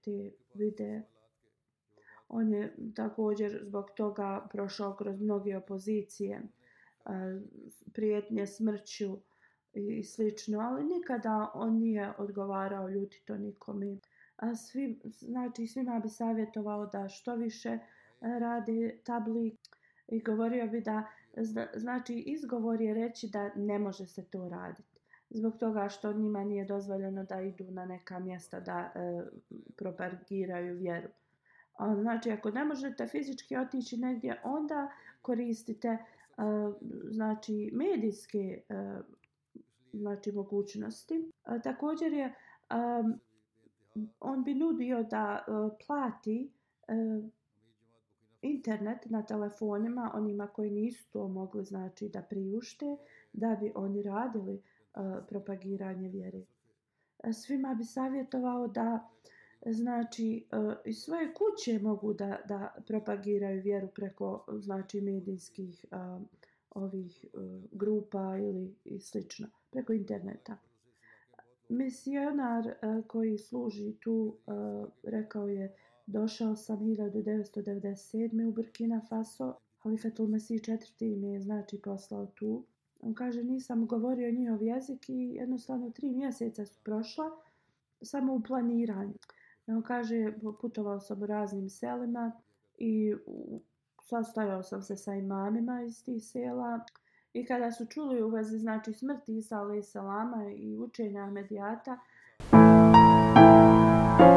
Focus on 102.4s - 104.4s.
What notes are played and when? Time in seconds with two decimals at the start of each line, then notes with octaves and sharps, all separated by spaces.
102.53 A2 E3 A3 E4
102.94 A#5
103.36 A2 E3 A3 E4 G5
104.19 F3 C#4 F5